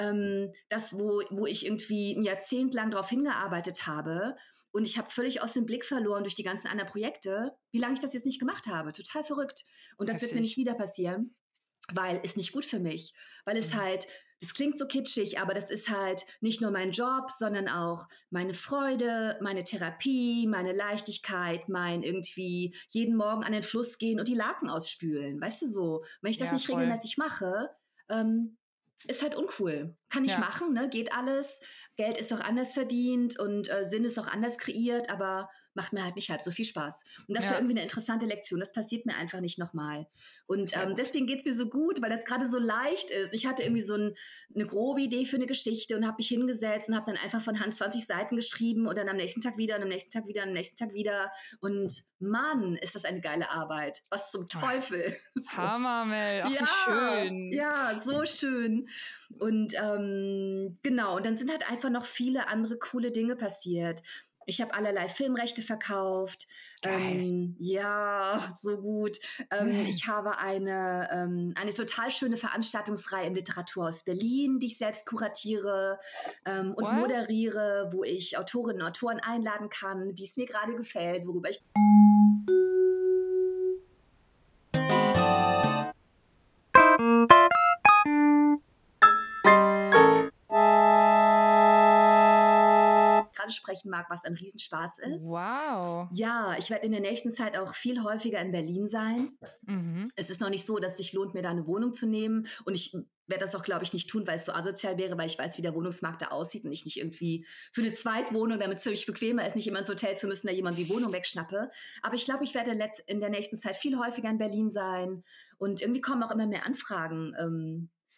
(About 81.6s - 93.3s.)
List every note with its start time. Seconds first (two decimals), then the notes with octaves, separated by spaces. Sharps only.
81.76 G#3
82.48 F#4
84.74 D#3 C4
84.89 G#3 B3 F#4 B5
85.14 G2 F3 F#3 A3 E4 D5 A5 D#6
85.63 C#3 A3 D#4 C5 F#5
86.75 D#4 E4 C5
86.99 A#3
87.30 F4 D5 E5 C6
87.51 F5 E6
87.85 G#5 D#6
88.06 D4
89.02 E6 G#6 A6
89.44 G3 D#5 C6 A6 C7
89.92 A1 A4 A#4 C#6 G#6
90.52 G#3 G#4 E5 A5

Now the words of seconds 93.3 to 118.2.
gerade sprechen mag, was ein Riesenspaß ist. Wow. Ja, ich werde in der nächsten Zeit auch viel häufiger in Berlin sein. Mhm. Es ist noch nicht so, dass es sich lohnt, mir da eine Wohnung zu nehmen. Und ich werde das auch, glaube ich, nicht tun, weil es so asozial wäre, weil ich weiß, wie der Wohnungsmarkt da aussieht und ich nicht irgendwie für eine Zweitwohnung, damit es für mich bequemer ist, nicht immer ins Hotel zu müssen, da jemand die Wohnung wegschnappe. Aber ich glaube, ich werde in der nächsten Zeit viel häufiger in Berlin sein und irgendwie kommen auch immer mehr Anfragen ähm,